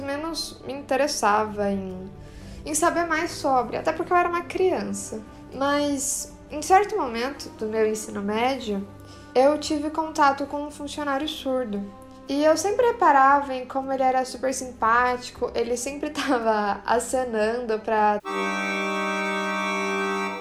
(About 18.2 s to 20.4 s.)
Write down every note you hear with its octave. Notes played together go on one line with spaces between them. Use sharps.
G2 D#4 G4 C#6 D6 E6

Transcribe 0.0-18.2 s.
menos me interessava em, em saber mais sobre, até porque eu era uma criança. Mas em certo momento do meu ensino médio, eu tive contato com um funcionário surdo. E eu sempre reparava em como ele era super simpático, ele sempre tava acenando para